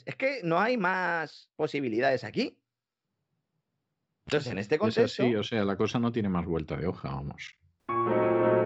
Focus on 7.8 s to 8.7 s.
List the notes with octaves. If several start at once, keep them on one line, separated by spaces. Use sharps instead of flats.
A#2 C#6
F#3 A3 C4 D#4
A#2
F#3 A3 C4 D#4